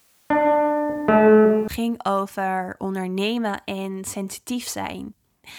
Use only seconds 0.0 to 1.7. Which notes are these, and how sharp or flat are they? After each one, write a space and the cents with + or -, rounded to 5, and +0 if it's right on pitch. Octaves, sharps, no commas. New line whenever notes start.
D4 +20
A3 -40